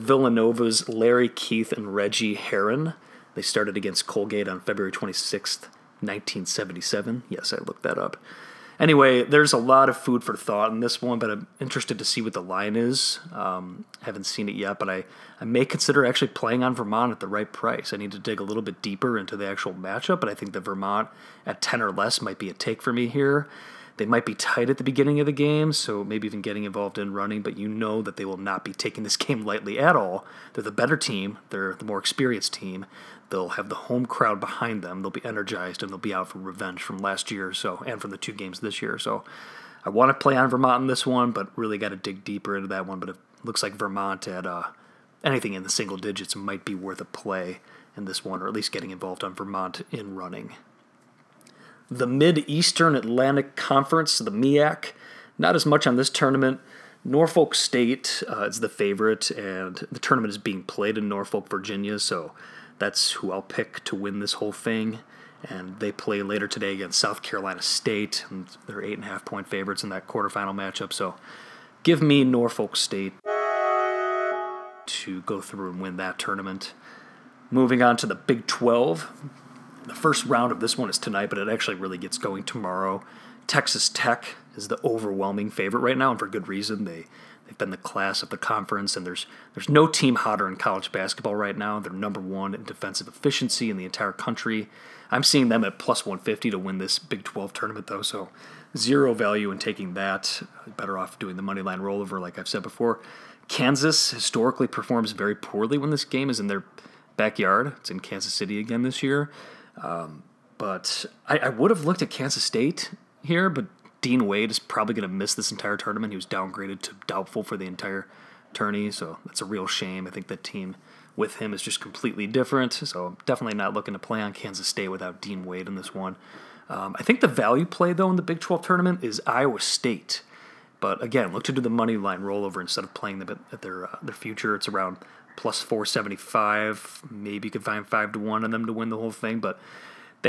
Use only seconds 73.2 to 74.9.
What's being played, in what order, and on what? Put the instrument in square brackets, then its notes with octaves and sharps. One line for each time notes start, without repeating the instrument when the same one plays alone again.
[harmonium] F#4 G#4 D#5 E5 F#5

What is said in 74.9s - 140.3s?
to go through and win that tournament. Moving on to the Big 12. The first round of this one is tonight, but it actually really gets going tomorrow. Texas Tech is the overwhelming favorite right now, and for good reason. They they've been the class of the conference, and there's there's no team hotter in college basketball right now. They're number one in defensive efficiency in the entire country. I'm seeing them at plus 150 to win this Big 12 tournament, though, so zero value in taking that. Better off doing the money line rollover, like I've said before. Kansas historically performs very poorly when this game is in their backyard. It's in Kansas City again this year. Um, but I, I would have looked at Kansas State here, but Dean Wade is probably going to miss this entire tournament. He was downgraded to doubtful for the entire tourney, so that's a real shame. I think the team with him is just completely different. So I'm definitely not looking to play on Kansas State without Dean Wade in this one. Um, I think the value play though in the Big 12 tournament is Iowa State. But again, look to do the money line rollover instead of playing them at, their uh, their future. It's around plus 475. Maybe you could find five to one on them to win the whole thing, but they